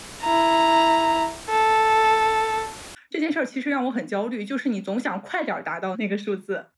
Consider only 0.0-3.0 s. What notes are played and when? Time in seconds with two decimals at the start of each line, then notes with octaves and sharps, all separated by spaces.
0.23 E4 A#5
1.50 A4